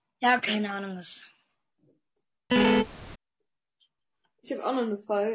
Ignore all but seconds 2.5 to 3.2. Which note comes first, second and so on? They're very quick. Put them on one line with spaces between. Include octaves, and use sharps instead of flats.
B3 G#3 G#4 A4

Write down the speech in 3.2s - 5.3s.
Ich habe auch noch eine Frage.